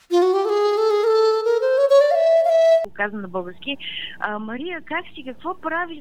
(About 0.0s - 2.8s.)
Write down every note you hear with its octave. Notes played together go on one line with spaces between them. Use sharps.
F4
F#4
G4
A4
G#4
A4
G#4
A#4
A4
A#4
C5
C#5
C#5
D5
F5
E5
F5
E5